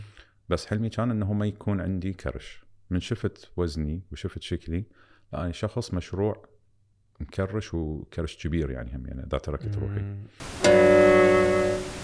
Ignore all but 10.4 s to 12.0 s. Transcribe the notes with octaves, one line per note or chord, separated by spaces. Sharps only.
G2 F#3